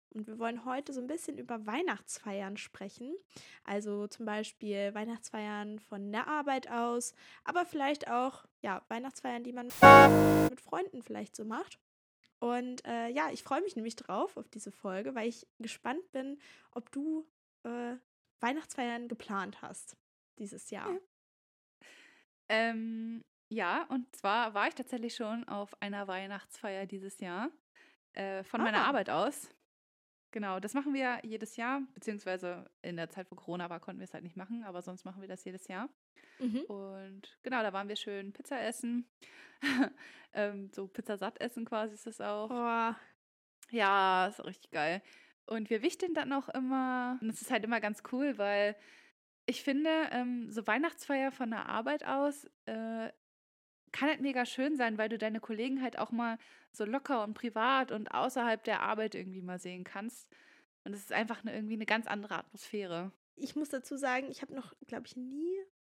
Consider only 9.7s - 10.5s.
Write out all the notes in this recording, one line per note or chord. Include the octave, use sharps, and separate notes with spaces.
G#1 G#2 C#4 F#4 C#5 F#5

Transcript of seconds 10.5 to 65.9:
mit Freunden vielleicht so macht. Und äh, ja, ich freue mich nämlich drauf auf diese Folge, weil ich gespannt bin, ob du äh, Weihnachtsfeiern geplant hast dieses Jahr. Ja. Ähm, ja, und zwar war ich tatsächlich schon auf einer Weihnachtsfeier dieses Jahr äh, von ah. meiner Arbeit aus. Genau, das machen wir jedes Jahr, beziehungsweise in der Zeit, wo Corona war, konnten wir es halt nicht machen, aber sonst machen wir das jedes Jahr. Mhm. Und genau, da waren wir schön Pizza essen. ähm, so Pizza satt essen quasi ist das auch. Boah. Ja, ist richtig geil. Und wir wichteln dann auch immer. Und es ist halt immer ganz cool, weil ich finde, ähm, so Weihnachtsfeier von der Arbeit aus äh, kann halt mega schön sein, weil du deine Kollegen halt auch mal so locker und privat und außerhalb der Arbeit irgendwie mal sehen kannst. Und es ist einfach eine, irgendwie eine ganz andere Atmosphäre. Ich muss dazu sagen, ich habe noch, glaube ich, nie